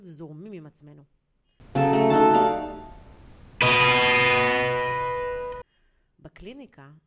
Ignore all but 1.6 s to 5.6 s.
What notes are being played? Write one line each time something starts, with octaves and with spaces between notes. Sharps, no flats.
C#3 F#3 A4 A5
A3 A4
D#4 F#4 A4 A5
D#4 G4 D5 F5
B4 D#5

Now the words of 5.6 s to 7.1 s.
בקליניקה